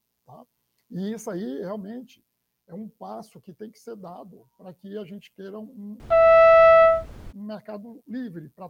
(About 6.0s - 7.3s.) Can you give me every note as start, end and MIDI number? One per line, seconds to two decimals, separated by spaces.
6.12 6.98 76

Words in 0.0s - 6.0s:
tá? E isso aí realmente é um passo que tem que ser dado para que a gente queira um,